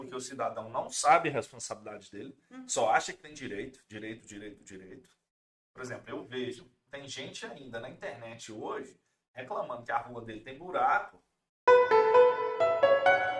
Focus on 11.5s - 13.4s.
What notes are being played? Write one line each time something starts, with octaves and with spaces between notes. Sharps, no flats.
B4
A4
B4
E5
C#5
F#5